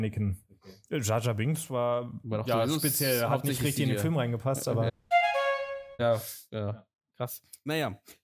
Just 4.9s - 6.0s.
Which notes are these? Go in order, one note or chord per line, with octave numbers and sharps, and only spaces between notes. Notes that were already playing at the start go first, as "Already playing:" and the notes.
F5
G#5
C#5